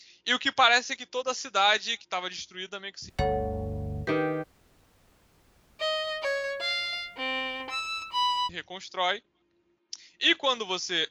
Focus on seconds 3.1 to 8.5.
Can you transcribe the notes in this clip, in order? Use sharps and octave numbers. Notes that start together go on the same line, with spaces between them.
G1 D2 A4 C#5 F#5
D#3 G4 B4
D#5
C#5
F5
C4
E6
B5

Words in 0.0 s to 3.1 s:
E o que parece é que toda a cidade que estava destruída meio que se